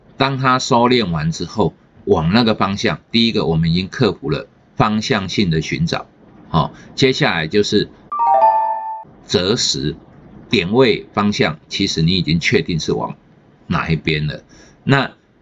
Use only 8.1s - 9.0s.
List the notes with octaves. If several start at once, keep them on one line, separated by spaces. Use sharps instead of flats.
D6
A#5
G5
E5
A5